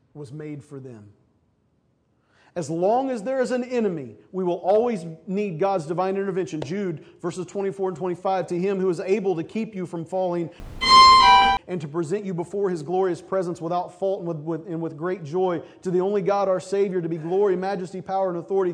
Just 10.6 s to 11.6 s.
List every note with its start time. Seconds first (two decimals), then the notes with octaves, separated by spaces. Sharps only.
10.83 C6
11.22 G5 B5